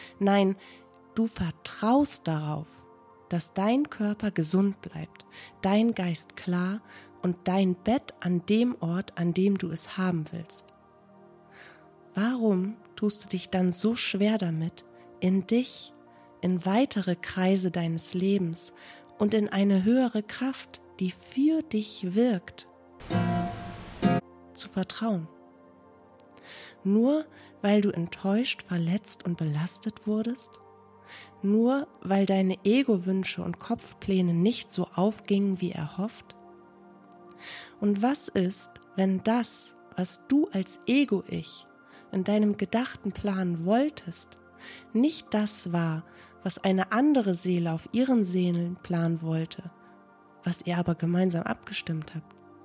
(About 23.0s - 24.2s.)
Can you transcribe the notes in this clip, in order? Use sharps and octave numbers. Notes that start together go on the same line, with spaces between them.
A2 F3 A#3 E4
C3 F3 G#3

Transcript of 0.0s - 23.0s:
Nein, Du vertraust darauf, dass dein Körper gesund bleibt, dein Geist klar und dein Bett an dem Ort, an dem du es haben willst. Warum tust du dich dann so schwer damit, in dich, in weitere Kreise deines Lebens und in eine höhere Kraft, die für dich wirkt,